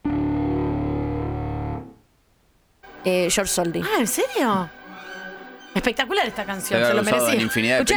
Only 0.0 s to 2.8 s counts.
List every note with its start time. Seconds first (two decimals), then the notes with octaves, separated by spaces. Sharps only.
0.05 D1 D4